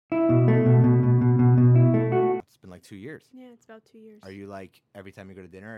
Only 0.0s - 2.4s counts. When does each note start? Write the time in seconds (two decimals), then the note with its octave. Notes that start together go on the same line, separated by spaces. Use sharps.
0.12 E4
0.29 B2
0.48 A3
0.66 B2
0.84 B2
1.03 B2
1.21 B2
1.39 B2
1.58 B2
1.76 E4
1.94 A3
2.12 F#4